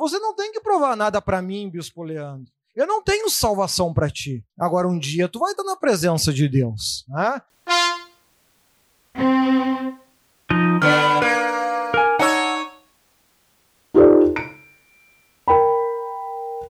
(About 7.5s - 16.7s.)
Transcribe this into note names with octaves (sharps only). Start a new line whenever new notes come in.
F4
C4
F3 D#4 D#5
D3 B3 D4 F6
A#3 B4
A#4 G#5
D#4 C#5 F#5 A5 E6
D#4 F4 G4 A4 C5 D5
D7
A#4 G5 B5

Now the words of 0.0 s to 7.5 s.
Você não tem que provar nada para mim, Bispo Leandro. Eu não tenho salvação para ti. Agora, um dia tu vai estar na presença de Deus. Né?